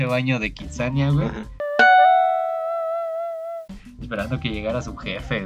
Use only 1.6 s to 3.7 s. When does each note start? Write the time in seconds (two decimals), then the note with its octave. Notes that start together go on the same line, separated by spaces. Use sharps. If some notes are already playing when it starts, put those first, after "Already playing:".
Already playing: D5
1.79 F#5
1.97 D5
2.05 E5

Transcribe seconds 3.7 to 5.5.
Esperando que llegara su jefe,